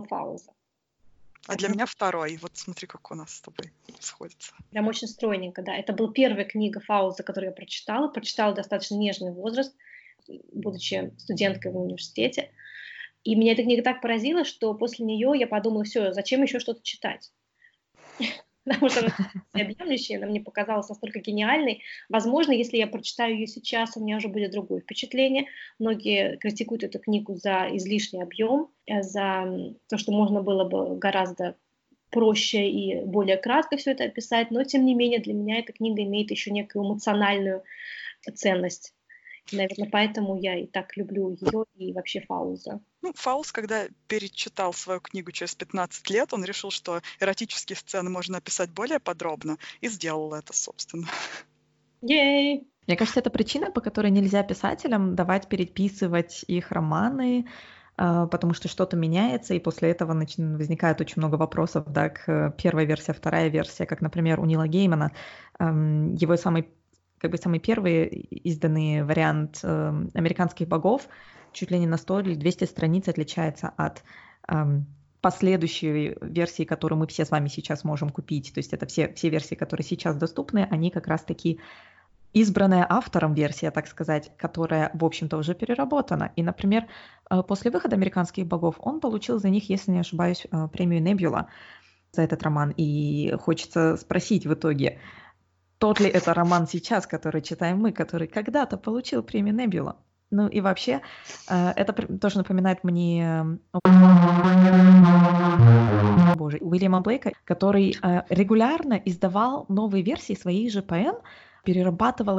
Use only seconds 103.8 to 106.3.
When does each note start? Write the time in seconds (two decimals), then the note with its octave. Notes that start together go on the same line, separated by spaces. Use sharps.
103.85 F#3
104.14 F3
104.44 F#3
104.72 F#3
105.02 F3
105.59 A#2
105.88 G#2
106.17 F3